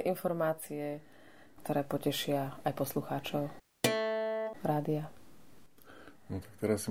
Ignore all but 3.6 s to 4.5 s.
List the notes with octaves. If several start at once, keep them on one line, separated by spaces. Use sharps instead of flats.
A3